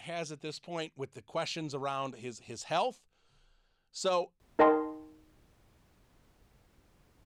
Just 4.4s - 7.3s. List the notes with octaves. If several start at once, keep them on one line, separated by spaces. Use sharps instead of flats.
D#4 A#4 D#5 G5 A5 C6